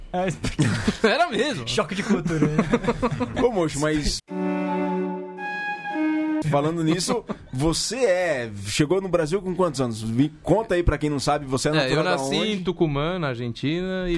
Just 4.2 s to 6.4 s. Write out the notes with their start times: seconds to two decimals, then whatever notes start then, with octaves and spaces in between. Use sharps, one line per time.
4.32 F#3 D4
5.40 G#5
5.92 D#4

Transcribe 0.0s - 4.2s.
É, Era mesmo. choque de cultura. né? Ô, Mocho, mas